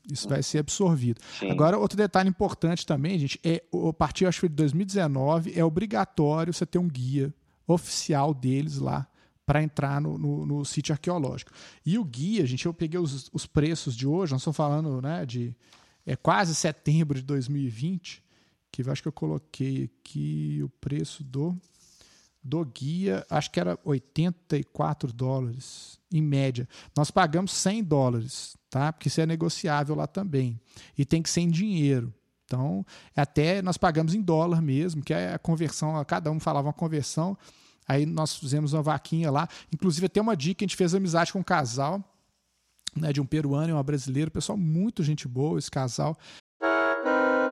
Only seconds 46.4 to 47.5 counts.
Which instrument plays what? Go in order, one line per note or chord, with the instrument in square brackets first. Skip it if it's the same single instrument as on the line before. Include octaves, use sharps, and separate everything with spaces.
[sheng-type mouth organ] E4 G#4 A#4 C#5 F#5
C4 D#4 A#4 B4